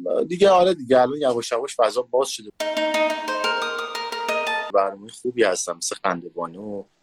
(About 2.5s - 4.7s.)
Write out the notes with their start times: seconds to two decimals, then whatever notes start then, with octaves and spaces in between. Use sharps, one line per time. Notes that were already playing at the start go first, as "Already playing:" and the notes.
2.60 D#4
2.77 D#4
2.94 D#4
3.10 D#4
3.28 C5
3.44 A#4
3.62 D#6
3.78 D#6
3.95 A#4
4.12 A#4
4.28 D#5
4.47 A5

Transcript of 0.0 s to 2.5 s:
دیگه آره دیگه الان یواش یواش فضا باز شده.